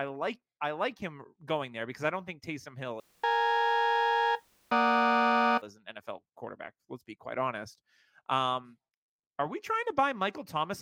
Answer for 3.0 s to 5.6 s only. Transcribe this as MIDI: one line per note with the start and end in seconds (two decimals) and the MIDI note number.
3.23 4.35 70
3.23 4.35 80
4.71 5.57 58
4.71 5.57 74
4.71 5.57 78
4.71 5.57 87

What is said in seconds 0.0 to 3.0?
like I like him going there because I don't think Taysom Hill